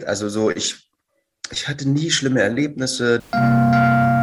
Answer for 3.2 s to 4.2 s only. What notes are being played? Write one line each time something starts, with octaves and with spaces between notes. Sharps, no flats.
C3 G3 A#3 F5
F5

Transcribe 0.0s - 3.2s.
Also so, ich, ich hatte nie schlimme Erlebnisse.